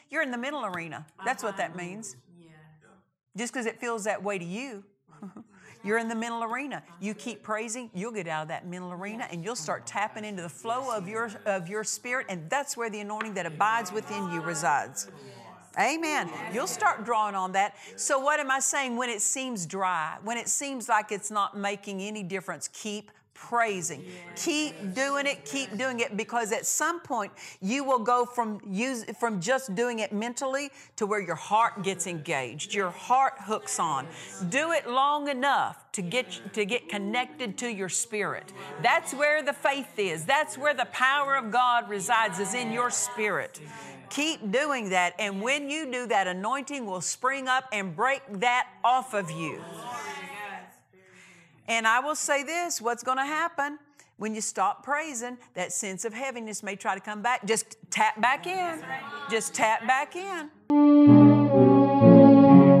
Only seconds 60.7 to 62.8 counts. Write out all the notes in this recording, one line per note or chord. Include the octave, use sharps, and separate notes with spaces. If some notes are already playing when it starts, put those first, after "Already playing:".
Already playing: D4
B2 G#3
B2 G3 C#4
A#2 F3 A3
C#3 F#3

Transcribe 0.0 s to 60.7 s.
You're in the middle arena. That's what that means. Just because it feels that way to you, you're in the mental arena. You keep praising, you'll get out of that mental arena and you'll start tapping into the flow of your of your spirit, and that's where the anointing that abides within you resides. Amen. You'll start drawing on that. So, what am I saying? When it seems dry, when it seems like it's not making any difference, keep praising. Keep doing it, keep doing it, because at some point you will go from use, from just doing it mentally to where your heart gets engaged, your heart hooks on. Do it long enough to get to get connected to your spirit. That's where the faith is. That's where the power of God resides, is in your spirit. Keep doing that, and when you do that, anointing will spring up and break that off of you. And I will say this what's going to happen when you stop praising, that sense of heaviness may try to come back. Just tap back in. Just tap back in.